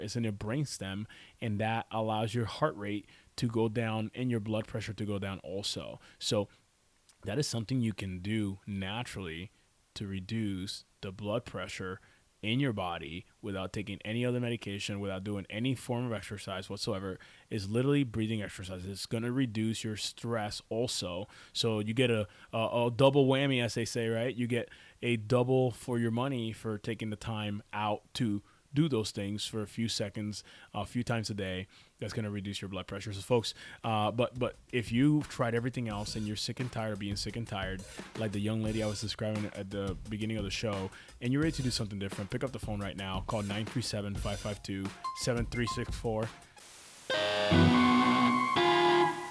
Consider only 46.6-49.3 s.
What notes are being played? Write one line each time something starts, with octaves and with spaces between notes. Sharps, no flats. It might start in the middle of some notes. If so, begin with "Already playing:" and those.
C5 D#5
B1 F#2 E3 B3
C6 C#6
D#2 F4 G#5 B5